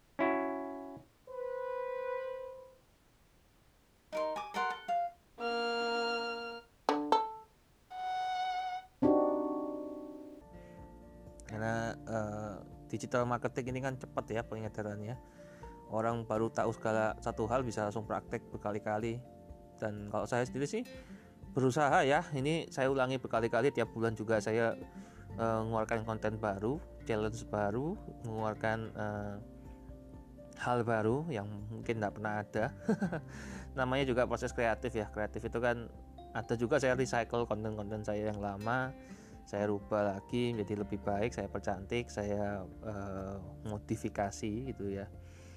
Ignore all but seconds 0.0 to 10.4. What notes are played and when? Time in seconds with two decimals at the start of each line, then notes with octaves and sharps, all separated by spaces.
0.19 C#4 E4 F#4
1.29 B4 C5
4.12 D#4 A#4 C6
4.36 G#5 D6
4.54 A4 A#4 F#5 C6
4.70 A4
4.88 F5
5.39 A#3 F6
6.89 D3
7.12 A4
7.96 F#5
9.02 C4 D4 D#4 F#4 G4